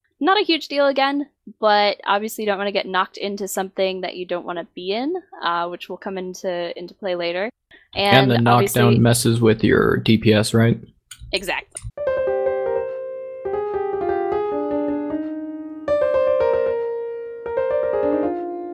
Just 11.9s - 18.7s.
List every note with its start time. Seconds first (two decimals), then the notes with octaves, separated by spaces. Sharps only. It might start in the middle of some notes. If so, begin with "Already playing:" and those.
11.97 D5
12.07 C5
12.17 C5
12.27 G4
12.46 C5
12.66 A#4
12.76 C5
13.45 G4
13.53 G#4
13.74 G4
13.93 G4
14.01 F4
14.09 G4
14.32 G#4
14.52 D4
14.71 D4
14.88 D4
15.10 D#4
15.88 D5
16.01 C5
16.14 C5
16.27 D5
16.40 A#4
16.53 A#4
16.66 A#4
17.46 A#4
17.57 C5
17.70 D5
17.83 A#4
17.93 G#4
18.03 D4
18.13 D#4
18.23 F4